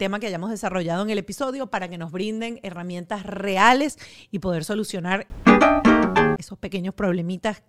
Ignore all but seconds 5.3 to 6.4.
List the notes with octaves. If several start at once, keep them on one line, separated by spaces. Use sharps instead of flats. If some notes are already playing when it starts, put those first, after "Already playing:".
G3 A#3 D4 G4 G#4 B4
C#4 D4 D#5 E5 G5 G#5
A3 A#3 D#4 G4 A#4
F#2
D#2 G#4 G5 A5